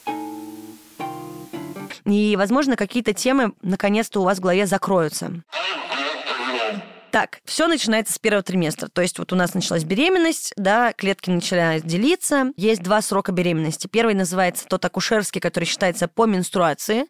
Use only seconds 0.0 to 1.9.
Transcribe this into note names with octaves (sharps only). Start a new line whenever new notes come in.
A2 D#4 A4 G#5
C2 D#3 F4 G5
F#2 D3 E4 F4
D3 G3